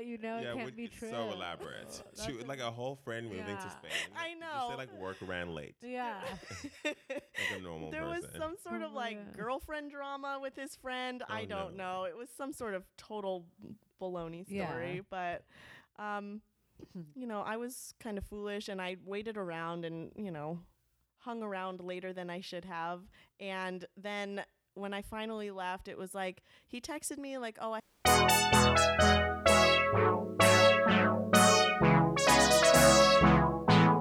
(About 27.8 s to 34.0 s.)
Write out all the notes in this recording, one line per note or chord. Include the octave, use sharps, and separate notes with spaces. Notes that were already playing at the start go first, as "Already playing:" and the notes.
E2 B2 G#3 D#5 F#5
F#5 A5
E2 B2 G#3 F#5 A5
E5 G#5
E2 B2 G#3 D#5 F#5
E2 B2 G#3 C#5 E5
G#2 F#3 A3
G#2 F#3 A3 C#5 E5
G#2 F#3 A3
G#2 F#3 A3 D#5 F#5
C#2 C#3 E3 G#3 B3
C#5
C#2 C#3 E3 G#3 B3 B4 D#5
B4 D#5
B4 D#5
C#5 E5
C#2 C#3 E3 G#3 B3 C#5 E5
C#2 C#3 E3 G#3 B3
A2 E3 G#3 B3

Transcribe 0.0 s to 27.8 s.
You know, Yeah, it can't be it's true. so elaborate. She was like a whole friend moving to Spain. I know. Just say like work ran late, Yeah. like a normal there was some sort of like God. girlfriend drama with his friend. I Oh, don't no. know. It was some sort of total baloney story, Yeah. but um you know, I was kind of foolish and I waited around and, you know, hung around later than I should have. And then when I finally left, it was like he texted me like, "Oh, I